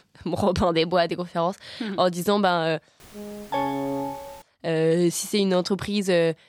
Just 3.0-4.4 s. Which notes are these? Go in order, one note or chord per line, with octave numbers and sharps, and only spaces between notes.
G#3
C#3 C#5 G#5 A5